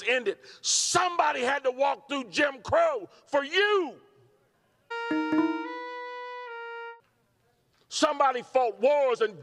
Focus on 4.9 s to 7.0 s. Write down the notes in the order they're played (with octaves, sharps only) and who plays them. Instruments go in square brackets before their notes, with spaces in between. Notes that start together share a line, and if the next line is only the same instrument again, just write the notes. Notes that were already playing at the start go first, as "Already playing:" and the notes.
Already playing: [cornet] A#4
[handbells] D#4
D#4
E4
[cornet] B4
A#4